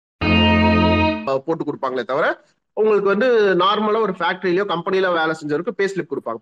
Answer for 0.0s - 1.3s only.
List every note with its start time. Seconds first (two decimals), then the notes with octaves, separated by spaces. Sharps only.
0.22 F2 A3 D#4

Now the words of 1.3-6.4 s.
போட்டு கொடுப்பாங்களே தவிர உங்களுக்கு வந்து நார்மலா ஒரு ஃபேக்டரியிலயோ கம்பெனில வேலை செஞ்சவருக்கு பே ஸ்லிப் கொடுப்பாங்க.